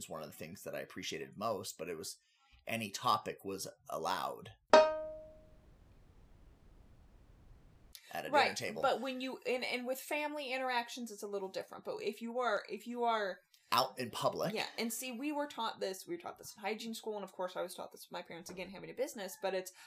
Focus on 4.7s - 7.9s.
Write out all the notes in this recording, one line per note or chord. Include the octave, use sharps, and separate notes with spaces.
D#4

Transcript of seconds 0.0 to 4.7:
It's one of the things that I appreciated most, but it was any topic was allowed